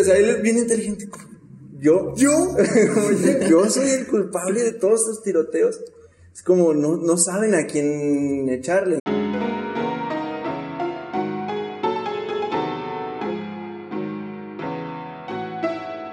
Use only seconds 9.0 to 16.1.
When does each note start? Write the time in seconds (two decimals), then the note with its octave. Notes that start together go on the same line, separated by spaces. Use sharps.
9.06 F#2 D3 F#3 G#3 G#4
9.33 B4
9.41 A#3 A#4
9.75 E2 C#3 E3 A#3 A#4
10.10 D#4 D#5
10.44 E2 C#3 E3 E4 E5
10.80 F4 F5
11.13 G#2 D#3 F#3 F#4 F#5
11.48 G#4 G#5
11.83 A#2 F#3 A4 A5
11.96 A5
12.06 G#4 G#5
12.29 G#4 G#5
12.42 G#5
12.52 E2 C3 D#3 F#3 A4 A5
13.21 G#2 F3 G#4 G#5
13.91 G#2 D#3 F#3
14.59 E2 C#3 E3
15.28 A2 E3 F#4 F#5
15.63 E4 E5